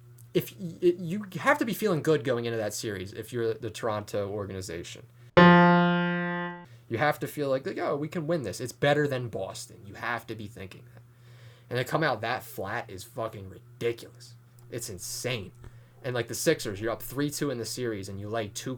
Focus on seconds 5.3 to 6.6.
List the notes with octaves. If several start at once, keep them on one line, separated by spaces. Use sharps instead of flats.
F3